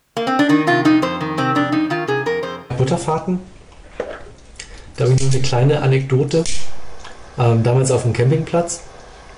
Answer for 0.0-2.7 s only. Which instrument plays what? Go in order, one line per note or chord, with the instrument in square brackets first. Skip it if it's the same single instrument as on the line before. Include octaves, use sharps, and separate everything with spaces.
[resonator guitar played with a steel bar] A#3
C4
D4
D#3 D#4
C3 F4
F2 D#4
F2 C5
D#3
C3 C4
F2 D4
F2 D#4
D#3 F4
C3 G#4
F2 A#4
F2 C5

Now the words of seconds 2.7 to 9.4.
Butterfahrten. Da habe ich noch eine kleine Anekdote. Ähm, damals auf dem Campingplatz.